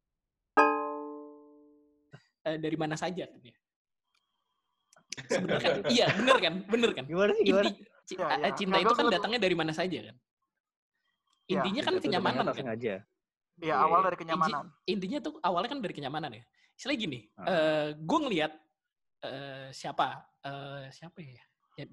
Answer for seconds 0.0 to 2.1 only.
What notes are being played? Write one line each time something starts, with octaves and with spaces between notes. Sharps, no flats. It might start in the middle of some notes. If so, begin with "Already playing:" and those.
D4 A4 D5 A5 C6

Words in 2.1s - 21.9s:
eh, dari mana saja kan ya. Sebenarnya kan iya bener kan bener kan Gimana sih gimana? inti Iya, eh, iya. cinta itu kan datangnya dari mana saja kan intinya kan Itu kenyamanan kan sengaja. Iya, Iya, awal iya. dari kenyamanan. intinya tuh awalnya kan dari kenyamanan ya istilah gini Ah. eh gue ngelihat eh, siapa eh, siapa ya Ya-